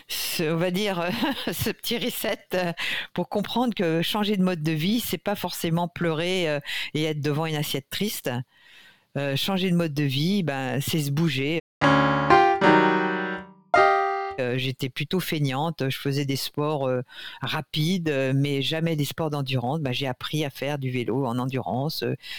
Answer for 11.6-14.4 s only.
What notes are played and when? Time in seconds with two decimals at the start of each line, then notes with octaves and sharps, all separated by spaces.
11.81 D2 C#4
12.30 F4 G4 G5 C6
12.61 D#3 F#3 G3
13.74 G4 D#5 F5